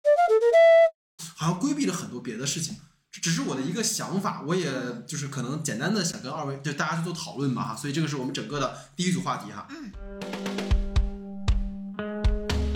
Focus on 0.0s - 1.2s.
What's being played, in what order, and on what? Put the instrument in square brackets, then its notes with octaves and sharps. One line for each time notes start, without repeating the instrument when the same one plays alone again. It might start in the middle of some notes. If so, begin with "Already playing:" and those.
[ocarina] D5
F5
A4
A#4
E5